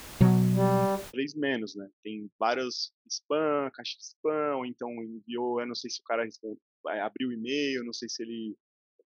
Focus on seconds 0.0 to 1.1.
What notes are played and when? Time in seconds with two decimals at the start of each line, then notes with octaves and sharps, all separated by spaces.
0.20 B2 F#3
0.54 G3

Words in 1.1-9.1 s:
vez menos, né? Tem vários spam, caixa de spam, ou então enviou, eu não sei se o cara abriu o e-mail, não sei se ele